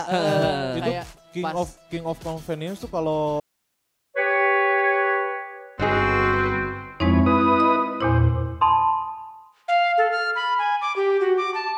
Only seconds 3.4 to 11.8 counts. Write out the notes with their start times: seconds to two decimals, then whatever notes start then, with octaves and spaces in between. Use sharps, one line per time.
4.17 G4 B4 C#5
5.79 G1 F#3 C4 D#4 F#4 G#4 B4
7.00 F2 G#3 C4 D#4 E4 C#5
7.26 E4 B4 D#6
7.60 D#5
8.01 E2 A#2 E4 C5
8.61 G#5 A5 B5 C6 D#6
9.68 F5
9.98 A4
10.12 F6
10.36 B5
10.59 G#5
10.82 D6
10.96 G4
11.21 F#4
11.37 D6
11.54 A5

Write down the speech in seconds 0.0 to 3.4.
eh, itu kayak King pas- of King of Convenience tuh kalau